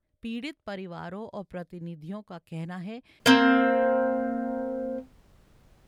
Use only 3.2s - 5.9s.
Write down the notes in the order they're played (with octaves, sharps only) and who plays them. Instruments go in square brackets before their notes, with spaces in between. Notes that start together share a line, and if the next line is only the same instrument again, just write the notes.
[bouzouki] A#3 C4